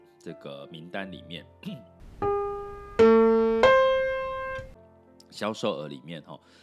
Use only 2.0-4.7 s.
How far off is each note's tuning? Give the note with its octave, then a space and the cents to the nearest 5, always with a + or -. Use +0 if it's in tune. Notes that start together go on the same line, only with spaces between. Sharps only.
G#4 -45
A3 +40
C5 +10